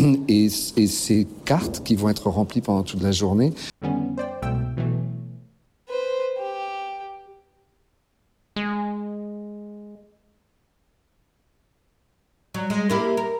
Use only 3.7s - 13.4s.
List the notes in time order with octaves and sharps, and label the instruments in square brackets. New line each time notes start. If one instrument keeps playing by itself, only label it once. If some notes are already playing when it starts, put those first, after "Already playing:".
[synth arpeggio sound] F2 D3 D#3 G3 B3 C#4
C5 D5 G5
C2 G#2 B2 A3 G5 E6
B2 E3 F#3 A3
[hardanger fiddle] B4 C5
G4
[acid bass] G#3
[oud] F#3
G#3
A#3 E4 G4
A#4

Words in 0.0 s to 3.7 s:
et, et, ces cartes qui vont être remplies pendant toute la journée